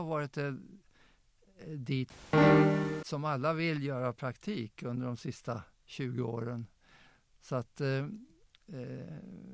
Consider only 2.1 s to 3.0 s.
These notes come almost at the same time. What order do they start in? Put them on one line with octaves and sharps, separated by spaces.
D#3 D4 G3